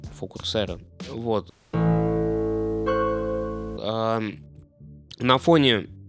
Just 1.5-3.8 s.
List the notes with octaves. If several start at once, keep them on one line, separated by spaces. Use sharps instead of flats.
A1
C5 C#6 F#6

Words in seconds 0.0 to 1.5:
for Coursera. Вот.